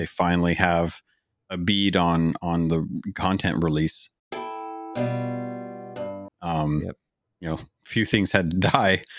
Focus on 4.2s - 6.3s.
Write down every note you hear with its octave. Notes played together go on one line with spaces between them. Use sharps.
E4 A4 G5
B2 G3 F4
G2